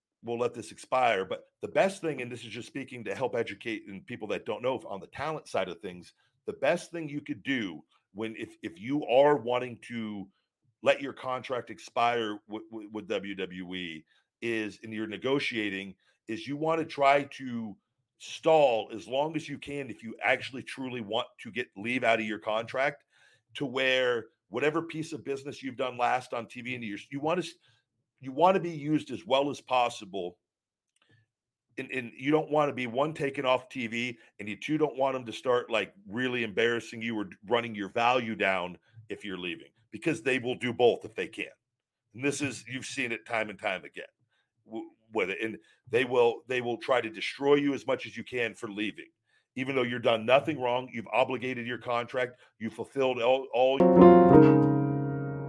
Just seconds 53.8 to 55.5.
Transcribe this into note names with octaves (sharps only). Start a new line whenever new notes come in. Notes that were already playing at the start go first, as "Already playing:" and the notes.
Already playing: F#3 C4 F4
F#3 C4 F4
C#3 G#3 D#4 A#4